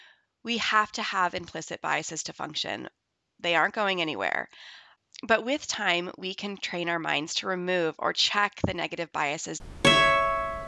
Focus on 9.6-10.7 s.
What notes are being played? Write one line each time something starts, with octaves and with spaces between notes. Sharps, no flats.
C#5 E5